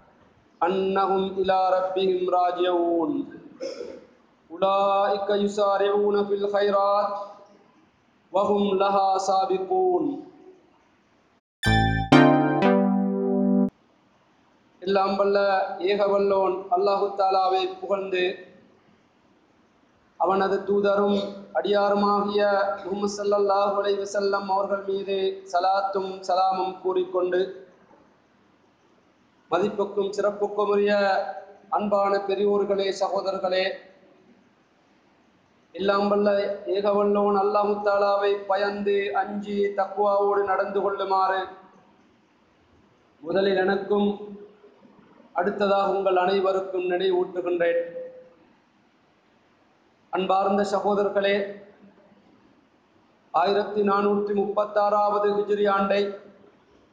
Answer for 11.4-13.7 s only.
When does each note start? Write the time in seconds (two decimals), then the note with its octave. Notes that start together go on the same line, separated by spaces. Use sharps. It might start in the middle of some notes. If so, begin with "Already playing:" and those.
11.63 A1 G5 A6
12.12 D3 C4 D#4 F4 G5
12.62 G3 B3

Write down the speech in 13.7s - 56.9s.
إلا أن الله يخبرون الله تعالى بفقنده அவனது தூதரும் அடியாருமாகிய முகமது சல்லல்லாஹு அலை வசல்லம் அவர்கள் மீது சலாத்தும் சலாமும் கூறிக்கொண்டு மதிப்புக்கும் சிறப்புக்கும் உரிய அன்பான பெரியோர்களே சகோதரர்களே இல்லாமல்ல ஏகவல்லோன் அல்லாஹுத்தாலாவை பயந்து அஞ்சி தக்குவாவோடு நடந்து கொள்ளுமாறு முதலில் எனக்கும் அடுத்ததாக உங்கள் அனைவருக்கும் நினைவூட்டுகின்றேன். அன்பார்ந்த சகோதரர்களே ஆயிரத்தி நானூற்றி முப்பத்தாறாவது ஹிஜ்ரி ஆண்டை